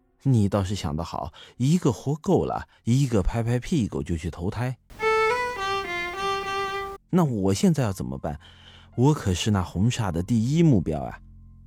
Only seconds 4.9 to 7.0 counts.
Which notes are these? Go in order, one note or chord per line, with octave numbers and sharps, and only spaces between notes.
A4
B4
G4
F4
G4
G4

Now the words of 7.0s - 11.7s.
那我现在要怎么办？我可是那红煞的第一目标啊！”